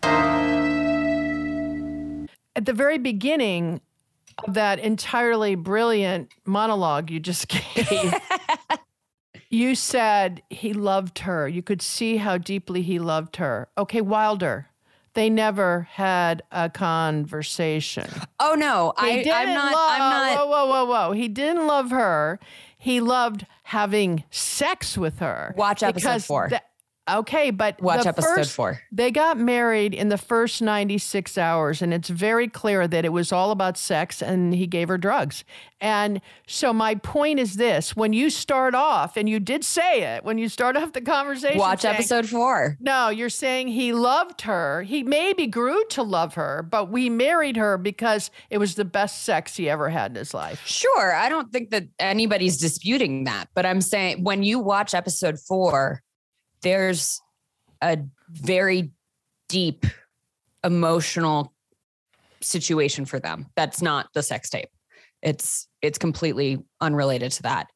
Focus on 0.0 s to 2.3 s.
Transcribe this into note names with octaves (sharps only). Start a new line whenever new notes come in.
D#2 A#3 D4 D#4 C5 E5 A5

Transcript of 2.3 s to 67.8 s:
at the very beginning of that entirely brilliant monologue you just gave. you said he loved her. You could see how deeply he loved her. Okay, Wilder. They never had a conversation. Oh no, He I, didn't I'm not. love. I'm not. Whoa, whoa, whoa, whoa! He didn't love her. He loved having sex with her. Watch episode Because four. the- okay, but Watch the episode first- four. They got married in the first ninety-six hours, and it's very clear that it was all about sex, and he gave her drugs. And so my point is this: when you start off, and you did say it when you start off the conversation, Watch saying, episode four. no, you're saying he loved her. He maybe grew to love her, but we married her because it was the best sex he ever had in his life. Sure, I don't think that anybody's disputing that, but I'm saying when you watch episode four, there's a very deep emotional situation for them. That's not the sex tape. It's it's completely unrelated to that.